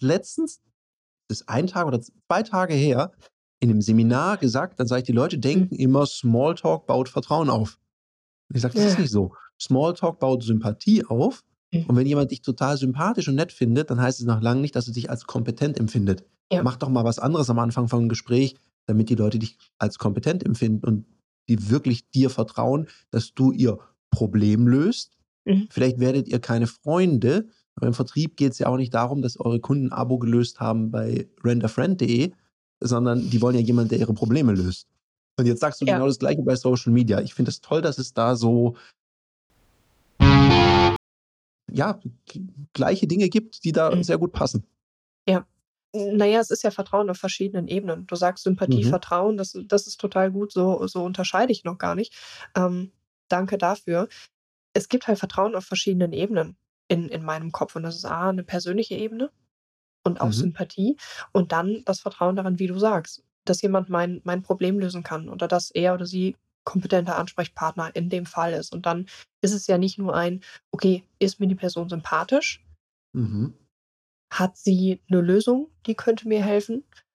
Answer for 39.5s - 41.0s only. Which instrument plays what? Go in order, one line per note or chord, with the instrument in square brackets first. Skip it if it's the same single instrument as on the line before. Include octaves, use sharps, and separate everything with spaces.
[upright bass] E1 G2 [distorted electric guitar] C#3
[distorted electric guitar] F4 A4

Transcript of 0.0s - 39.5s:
letztens das ist ein Tag oder zwei Tage her, in einem Seminar gesagt, dann sage ich, die Leute denken mhm. immer, Smalltalk baut Vertrauen auf. Ich sage, das ja. ist nicht so. Smalltalk baut Sympathie auf. Mhm. Und wenn jemand dich total sympathisch und nett findet, dann heißt es noch lange nicht, dass er dich als kompetent empfindet. Ja. Mach doch mal was anderes am Anfang von einem Gespräch, damit die Leute dich als kompetent empfinden und die wirklich dir vertrauen, dass du ihr Problem löst. Mhm. Vielleicht werdet ihr keine Freunde, aber im Vertrieb geht es ja auch nicht darum, dass eure Kunden ein Abo gelöst haben bei renderfriend.de, sondern die wollen ja jemanden, der ihre Probleme löst. Und jetzt sagst du ja. genau das Gleiche bei Social Media. Ich finde es toll, dass es da so,